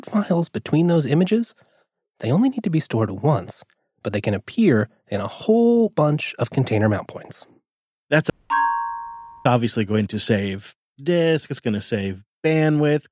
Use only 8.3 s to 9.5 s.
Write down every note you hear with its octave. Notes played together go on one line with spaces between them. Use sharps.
A#5 C6 C#6 G6 G#6